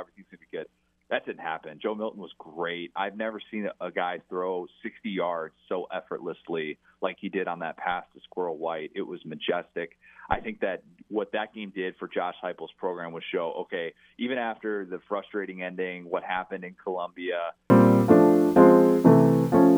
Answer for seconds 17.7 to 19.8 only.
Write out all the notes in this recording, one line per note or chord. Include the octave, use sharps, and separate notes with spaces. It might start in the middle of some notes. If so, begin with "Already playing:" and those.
Already playing: A#2 G3 C4
F3 A3 D4
F3 G#3 C4 F4
C3 E3 A3
F3 A3 C#4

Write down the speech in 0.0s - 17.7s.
Everything's going to be good. That didn't happen. Joe Milton was great. I've never seen a, a guy throw 60 yards so effortlessly like he did on that pass to Squirrel White. It was majestic. I think that what that game did for Josh Heupel's program was show, okay, even after the frustrating ending, what happened in Columbia,